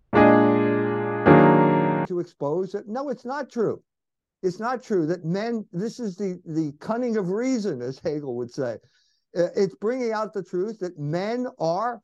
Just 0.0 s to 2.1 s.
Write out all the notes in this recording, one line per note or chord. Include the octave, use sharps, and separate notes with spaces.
A#2 G#3 D4 G#4 D#5
D#3 F#3 A#3 D4 G#4